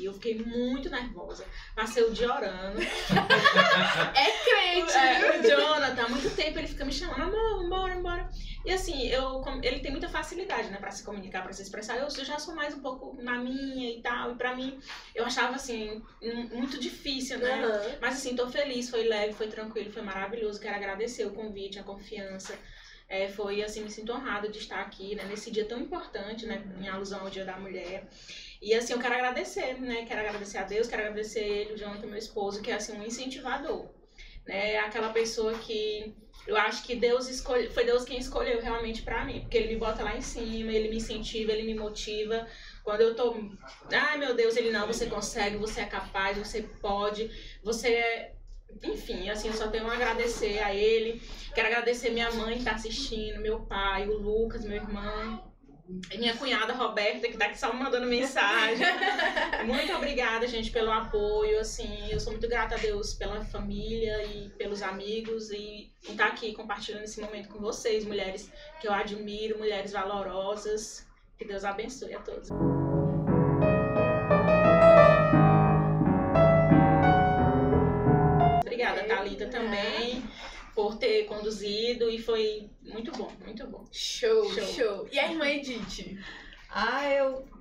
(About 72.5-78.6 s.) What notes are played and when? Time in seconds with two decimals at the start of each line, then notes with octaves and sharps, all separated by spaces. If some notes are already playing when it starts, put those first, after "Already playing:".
Already playing: F#1
72.60 F#2 C#3 E3
72.93 G#1
73.27 F#2 C#3 E3
73.61 B1 D#5
73.96 A2 E3 D#5
74.30 A#1 D5
74.48 D#5
74.64 A2 E3 E5
74.81 E5
74.90 D#5
74.97 G#1 D5
75.04 D#5
75.33 G#2 D#3
75.66 G#1
76.01 D#3
76.06 F#2
76.34 G#1 E5
76.70 F#2 D#3
77.03 E1 F#5
77.37 E2 C3
77.72 E1
78.06 D#2 D3
78.40 F5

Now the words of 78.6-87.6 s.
Obrigada, Thalita, também, por ter conduzido e foi muito bom, muito bom. Show, show, Show. E a irmã Edith? Ah, eu.